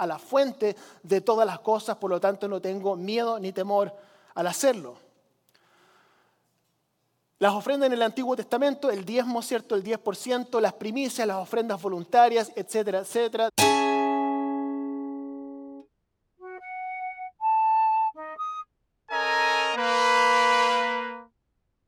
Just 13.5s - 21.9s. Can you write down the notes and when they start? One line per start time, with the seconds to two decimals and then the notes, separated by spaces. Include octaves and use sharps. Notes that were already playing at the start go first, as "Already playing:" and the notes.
13.58 C#4 G#4 E5 G#5 A5
16.39 F#4
16.59 F#5
17.40 A5
18.15 D#4
18.38 D#6
19.11 C#4 A4 A#4 D#5 G#5 A#5
19.76 A#3 B4